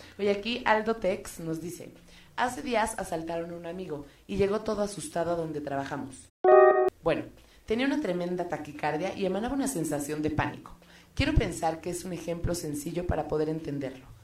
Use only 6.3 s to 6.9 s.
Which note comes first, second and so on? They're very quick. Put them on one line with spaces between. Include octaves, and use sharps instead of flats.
F#4 D#5 G4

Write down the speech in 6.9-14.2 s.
Bueno, tenía una tremenda taquicardia y emanaba una sensación de pánico. Quiero pensar que es un ejemplo sencillo para poder entenderlo.